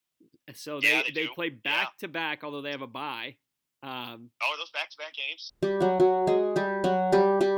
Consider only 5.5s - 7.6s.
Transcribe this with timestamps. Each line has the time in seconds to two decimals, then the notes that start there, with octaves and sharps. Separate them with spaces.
5.63 G3 G4
5.80 F#3 F#4
6.00 F#3 F#4
6.27 G#3 G#4
6.56 G3 G4
6.84 F#3 F#4
7.12 G3 G4
7.41 G3 G4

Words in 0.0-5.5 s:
so they yeah, they, they play back to back, although they have a bye. Um, oh, those back-to-back games?